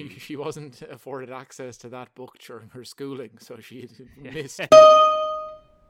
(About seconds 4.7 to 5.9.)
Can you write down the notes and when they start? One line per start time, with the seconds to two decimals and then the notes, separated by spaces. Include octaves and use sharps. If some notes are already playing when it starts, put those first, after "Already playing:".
4.72 D#5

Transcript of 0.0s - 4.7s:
she, she wasn't afforded access to that book during her schooling, so she had missed